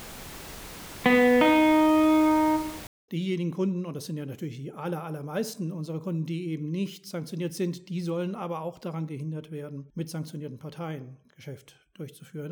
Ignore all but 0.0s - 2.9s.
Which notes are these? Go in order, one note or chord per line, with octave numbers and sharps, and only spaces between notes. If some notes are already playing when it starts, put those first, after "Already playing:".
B3
D#4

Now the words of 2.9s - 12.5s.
diejenigen Kunden, und das sind ja natürlich die aller, allermeisten unserer Kunden, die eben nicht sanktioniert sind, die sollen aber auch daran gehindert werden, mit sanktionierten Parteien Geschäft durchzuführen.